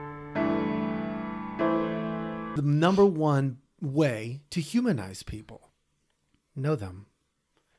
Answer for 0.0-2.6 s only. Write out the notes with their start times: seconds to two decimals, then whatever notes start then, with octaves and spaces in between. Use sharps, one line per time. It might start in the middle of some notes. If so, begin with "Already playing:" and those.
Already playing: D3 A4
0.35 G2 E3 A3
1.59 E3 A3 E4 C5